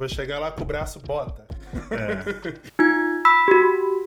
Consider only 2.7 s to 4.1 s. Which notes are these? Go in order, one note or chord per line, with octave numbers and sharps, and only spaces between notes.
D#4 F4 G#6
B5 E6 B6
F#4 G4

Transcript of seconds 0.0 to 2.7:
Vou chegar lá com o braço bota. É.